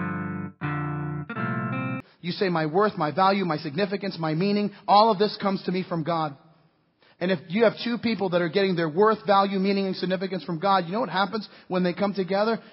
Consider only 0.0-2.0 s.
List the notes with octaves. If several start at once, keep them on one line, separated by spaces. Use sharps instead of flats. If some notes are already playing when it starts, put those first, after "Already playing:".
Already playing: G2 D3 F3
F2 D3 F3
A#3
C2 A#2 F3 A3
C4